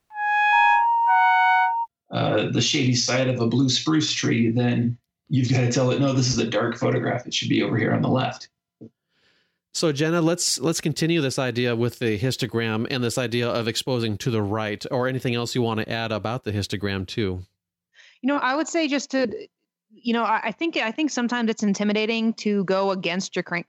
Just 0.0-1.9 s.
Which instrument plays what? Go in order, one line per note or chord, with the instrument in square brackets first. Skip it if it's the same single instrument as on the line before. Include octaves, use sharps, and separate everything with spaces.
[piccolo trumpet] G#5
[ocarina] A#5
[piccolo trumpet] F#5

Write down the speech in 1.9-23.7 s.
uh, the shady side of a blue spruce tree, then you've got to tell it no, this is a dark photograph. It should be over here on the left. So Jenna, let's let's continue this idea with the histogram and this idea of exposing to the right, or anything else you want to add about the histogram too. You know, I would say just to, you know, I, I think I think sometimes it's intimidating to go against your crank